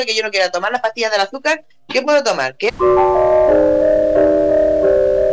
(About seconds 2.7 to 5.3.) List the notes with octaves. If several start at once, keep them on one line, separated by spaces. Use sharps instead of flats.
F#4 B4 D5 C6 D6
G5 A5
D#5 F5
D#5
D#4 G#4 C5 D5
D#5
D#4 G4 B4 D5 E5
D#5
G4 C5 D5
D#5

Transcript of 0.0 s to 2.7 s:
de que yo no quiera tomar las pastillas del azúcar? ¿Qué puedo tomar? ¿Qué